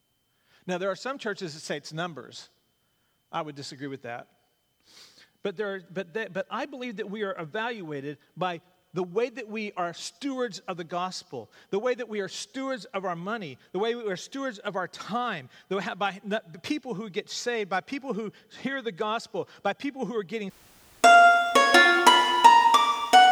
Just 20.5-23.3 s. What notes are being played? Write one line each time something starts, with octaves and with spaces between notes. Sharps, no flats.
F5
C#5
F4
B5
A#5
D6
F#5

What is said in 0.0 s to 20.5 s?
Now, there are some churches that say it's numbers. I would disagree with that. But, there are, but, they, but I believe that we are evaluated by the way that we are stewards of the gospel, the way that we are stewards of our money, the way we are stewards of our time, by people who get saved, by people who hear the gospel, by people who are getting